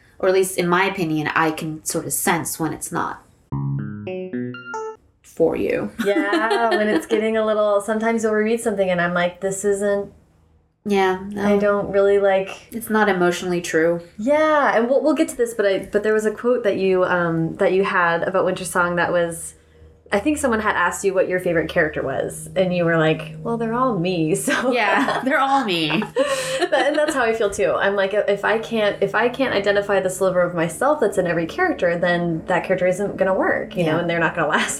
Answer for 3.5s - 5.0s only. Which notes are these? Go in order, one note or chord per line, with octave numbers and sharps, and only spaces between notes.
C#2
G#2
F#3
B2
F6
A4